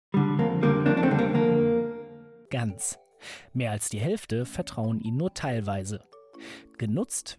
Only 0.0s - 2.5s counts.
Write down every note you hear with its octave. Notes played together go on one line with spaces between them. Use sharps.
D3 G3
F2 A#3
D3 G3 A#3
F2 A#3 D4
D4
A3 C4
D3 G3
A#3
F2 A#3